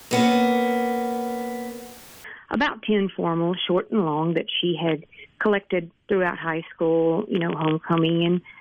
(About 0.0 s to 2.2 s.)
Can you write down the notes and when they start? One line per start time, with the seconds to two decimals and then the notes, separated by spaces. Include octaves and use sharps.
0.11 A#3 B3 C#4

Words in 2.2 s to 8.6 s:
about 10 formals, short and long, that she had collected throughout high school, you know, homecoming and